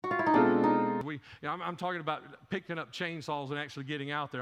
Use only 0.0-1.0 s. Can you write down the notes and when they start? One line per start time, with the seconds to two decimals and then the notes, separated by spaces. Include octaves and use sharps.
0.04 F#4
0.11 F4
0.19 E4
0.26 D#4
0.34 B2 G#3 C4 D4 F4 A4
0.64 D#4